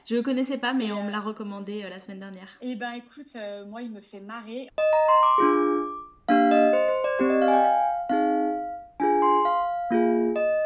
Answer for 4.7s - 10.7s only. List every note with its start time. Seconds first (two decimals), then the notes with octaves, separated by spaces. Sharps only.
4.78 D#5
4.93 A#5
5.08 C6
5.23 D6
5.38 D4 F4 G#4
6.29 A#3 D4 G4 F5
6.51 D#5
6.73 C5
6.88 C5
7.04 D5
7.19 C4 G4 D5
7.30 D#5
7.42 F5
7.48 G#5
7.53 G5
7.64 F5
8.09 C4 D#4 G#4 F5
9.00 D4 F4 G#4 G#5
9.22 C6
9.45 F5
9.91 A#3 F4 G#4
10.36 D#5